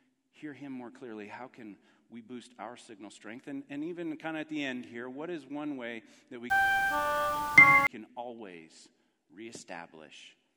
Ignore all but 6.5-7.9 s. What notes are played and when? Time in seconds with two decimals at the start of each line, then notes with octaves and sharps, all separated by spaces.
6.51 G5
6.92 D4
7.58 C#4 C7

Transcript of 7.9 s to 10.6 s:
can always reestablish